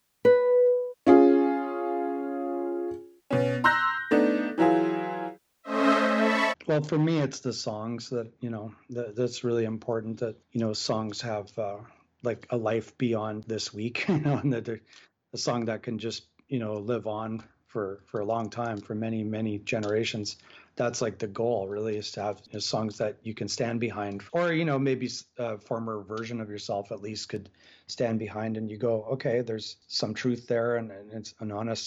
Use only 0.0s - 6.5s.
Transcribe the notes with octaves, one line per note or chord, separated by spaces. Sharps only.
B4
C#4 F4 G#4
B2 C#4
A#5 C6 E6 F#6 G6 A#6
A3 B3 D4 D#4
E3 F#3 E4 F4 G#4
A3 C#4 C5 D#5 E5
E5 A5 B5 C#6